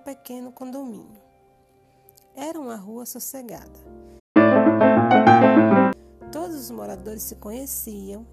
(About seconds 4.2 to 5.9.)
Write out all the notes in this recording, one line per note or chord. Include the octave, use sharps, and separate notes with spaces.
A2 D5
A3 C4
A2
A3 C4
A#2
A3 C4 F#5
A#2 G5
A3 C4
A2
G3 C4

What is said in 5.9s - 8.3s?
Todos os moradores se conheciam